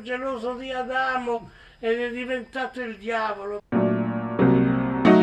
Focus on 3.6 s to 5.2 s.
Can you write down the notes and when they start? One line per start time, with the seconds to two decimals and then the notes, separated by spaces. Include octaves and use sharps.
3.72 A#2 F#3 A3 D4
4.39 C2 C3 F#3 A#3
5.05 F#3 A3 D#4 F#4